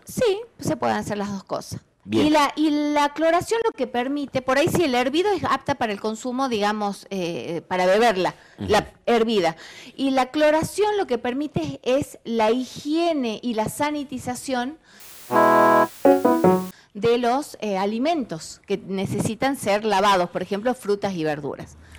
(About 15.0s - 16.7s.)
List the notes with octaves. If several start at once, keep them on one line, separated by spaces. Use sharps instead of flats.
B2 G#3 E4
C#4 F#4
B3 E4
F#3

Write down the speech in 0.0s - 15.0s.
Sí, se pueden hacer las dos cosas. Bien. Y la, y la cloración lo que permite, por ahí si el hervido es apta para el consumo, digamos, eh, para beberla, la hervida. Y la cloración lo que permite es la higiene y la sanitización